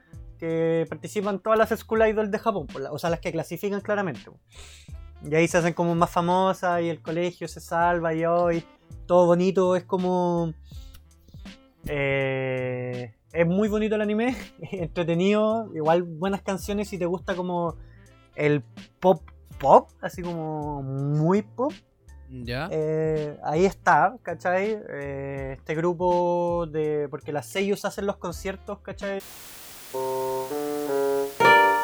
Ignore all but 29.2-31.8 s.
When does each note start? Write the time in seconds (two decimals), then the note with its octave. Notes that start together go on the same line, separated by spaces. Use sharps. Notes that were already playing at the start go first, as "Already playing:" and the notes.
29.94 C3
30.50 D3
30.88 C#3
31.40 G2 A#4 D5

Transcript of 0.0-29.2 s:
que participan todas las School Idols de Japón, la- o sea, las que clasifican claramente. po. Y ahí se hacen como más famosas y el colegio se salva y hoy todo bonito, es como... eh, es muy bonito el anime, entretenido, igual buenas canciones si te gusta como el pop pop, así como muy pop. ¿Ya? Eh, ahí está, ¿cachai? Eh, este grupo de. Porque las sellos hacen los conciertos, ¿cachai?